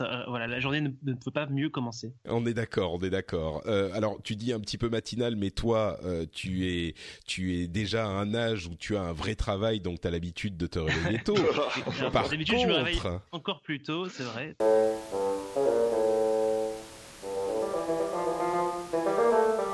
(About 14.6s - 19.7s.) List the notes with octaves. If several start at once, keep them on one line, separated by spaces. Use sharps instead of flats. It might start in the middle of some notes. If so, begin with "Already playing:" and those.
Already playing: A2
G2
C#3
A#2
A2
G2
G2
A2
G3
E3
E3
G3
F3
E3
F3
F3
E3
G3
A#3
A3
G3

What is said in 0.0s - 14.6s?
Euh, voilà, la journée ne, ne, peut pas mieux commencer. On est d'accord, on est d'accord. Euh, alors, tu dis un petit peu matinal, mais toi, euh, tu es, tu es déjà à un âge où tu as un vrai travail, donc tu as l'habitude de te réveiller tôt. par d'habitude, contre, je me réveille encore plus tôt, c'est vrai.